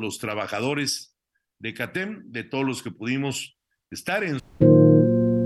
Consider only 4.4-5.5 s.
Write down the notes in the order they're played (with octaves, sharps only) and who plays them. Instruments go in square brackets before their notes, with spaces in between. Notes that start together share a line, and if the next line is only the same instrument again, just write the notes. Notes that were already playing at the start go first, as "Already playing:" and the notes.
[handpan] A#2 F#3 A#3 F4 C5 [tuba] D#3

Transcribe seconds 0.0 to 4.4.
los trabajadores de CATEM, de todos los que pudimos estar en